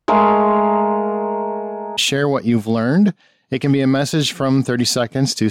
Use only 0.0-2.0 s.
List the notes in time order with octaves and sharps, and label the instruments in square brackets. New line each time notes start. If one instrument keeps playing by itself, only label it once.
[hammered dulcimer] G#3 A3 A#4 F5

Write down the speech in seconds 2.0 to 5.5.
share what you've learned. It can be a message from 30 seconds to